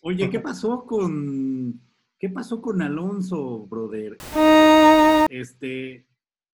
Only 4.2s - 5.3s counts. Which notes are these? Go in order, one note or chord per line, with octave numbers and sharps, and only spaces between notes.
D#4 A#5